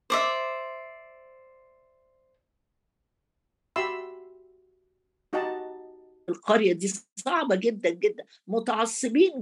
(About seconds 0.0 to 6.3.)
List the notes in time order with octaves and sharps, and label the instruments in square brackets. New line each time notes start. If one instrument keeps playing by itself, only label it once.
[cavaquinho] C5 D5 E5
[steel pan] F#4 G4 E5 B5 C6 E6
D#4 F#4 G4 D#5 F#5 A5